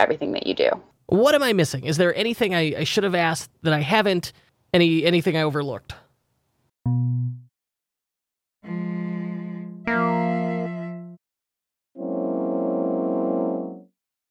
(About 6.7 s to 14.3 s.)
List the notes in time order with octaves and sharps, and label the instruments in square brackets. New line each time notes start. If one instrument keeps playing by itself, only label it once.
[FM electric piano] B2
[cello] F3 G#3
[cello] F3 E5 [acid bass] A#3
[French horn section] F#3 G#3 A#3 C4 C#4 E4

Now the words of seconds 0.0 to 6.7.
everything that you do what am I missing? Is there anything I, I should have asked that I haven't? Any anything I overlooked?